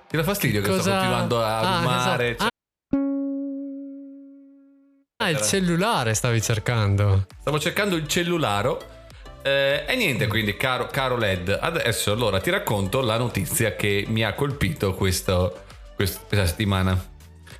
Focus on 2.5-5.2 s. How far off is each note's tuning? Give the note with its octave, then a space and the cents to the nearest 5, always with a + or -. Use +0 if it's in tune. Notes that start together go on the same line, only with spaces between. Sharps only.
C#4 -5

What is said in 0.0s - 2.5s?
Ti dà fastidio che sto Cosa- continuando a Ah, rumare, esatto.